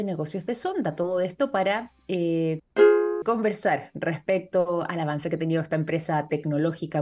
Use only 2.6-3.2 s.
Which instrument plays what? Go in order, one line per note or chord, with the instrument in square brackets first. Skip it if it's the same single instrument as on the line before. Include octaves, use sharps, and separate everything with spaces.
[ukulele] F4 G#4 C5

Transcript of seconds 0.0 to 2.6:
negocios de sonda. Todo esto para eh,